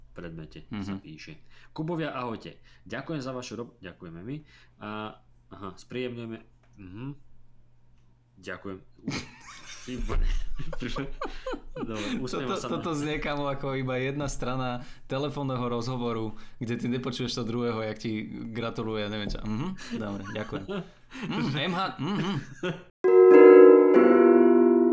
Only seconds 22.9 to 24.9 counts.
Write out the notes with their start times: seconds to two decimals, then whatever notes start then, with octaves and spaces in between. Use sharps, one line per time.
23.04 F#4 A#4
23.31 D4 D#4 F#4 A#4 B4
23.94 B3 E4 F4 G4 C5